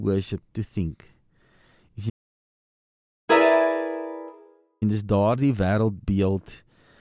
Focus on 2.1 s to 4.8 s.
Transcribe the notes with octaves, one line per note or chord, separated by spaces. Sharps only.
E4 G#4 A#4 B4 D5 E5